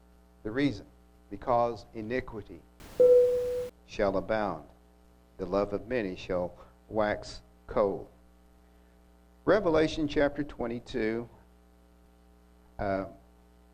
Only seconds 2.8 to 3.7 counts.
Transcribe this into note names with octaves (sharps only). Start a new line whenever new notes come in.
B4